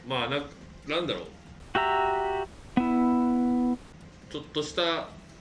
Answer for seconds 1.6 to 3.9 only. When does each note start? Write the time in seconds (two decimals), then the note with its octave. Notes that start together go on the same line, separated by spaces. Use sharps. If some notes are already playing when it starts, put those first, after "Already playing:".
1.75 F#4 G4 E5 A#5
2.77 B3 E4